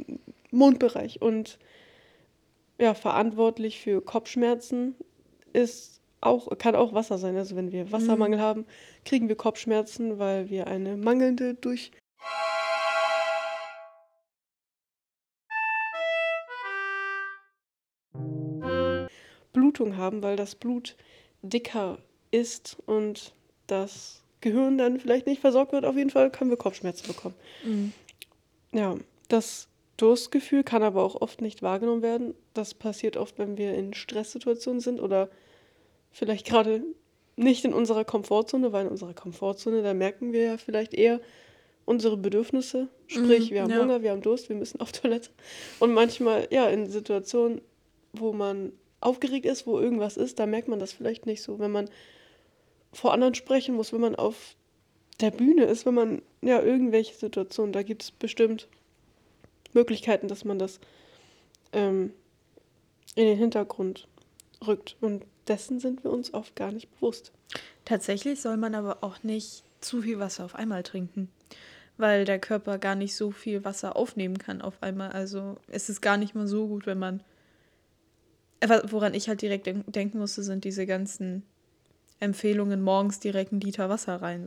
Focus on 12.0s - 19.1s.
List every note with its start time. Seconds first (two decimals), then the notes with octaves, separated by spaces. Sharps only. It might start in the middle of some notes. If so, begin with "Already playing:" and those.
12.21 E5 G5 G#5 C6 C#6 F6
15.51 A5
15.94 E5
16.50 B4
16.64 G4
18.14 C3 D#3
18.62 F#2 F3 C4 C5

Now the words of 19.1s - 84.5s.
Durchblutung haben, weil das Blut dicker ist und das Gehirn dann vielleicht nicht versorgt wird. Auf jeden Fall können wir Kopfschmerzen bekommen. Ja, das Durstgefühl kann aber auch oft nicht wahrgenommen werden. Das passiert oft, wenn wir in Stresssituationen sind oder vielleicht gerade nicht in unserer Komfortzone, weil in unserer Komfortzone, da merken wir ja vielleicht eher unsere Bedürfnisse. Sprich, Mhm, wir haben ja. Hunger, wir haben Durst, wir müssen auf Toilette. Und manchmal, ja, in Situationen, wo man aufgeregt ist, wo irgendwas ist, da merkt man das vielleicht nicht so. Wenn man vor anderen sprechen muss, wenn man auf der Bühne ist, wenn man, ja, irgendwelche Situationen, da gibt es bestimmt Möglichkeiten, dass man das ähm, in den Hintergrund rückt. Und dessen sind wir uns oft gar nicht bewusst. Tatsächlich soll man aber auch nicht zu viel Wasser auf einmal trinken, weil der Körper gar nicht so viel Wasser aufnehmen kann auf einmal. Also es ist gar nicht mal so gut, wenn man. Aber Woran ich halt direkt denk denken musste, sind diese ganzen Empfehlungen, morgens direkt einen Liter Wasser rein.